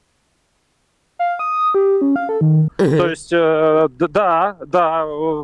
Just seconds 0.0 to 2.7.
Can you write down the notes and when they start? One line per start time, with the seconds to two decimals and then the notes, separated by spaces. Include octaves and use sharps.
1.19 F5
1.39 D#6
1.75 G4
2.02 C#4
2.16 F5
2.29 A4
2.41 D#3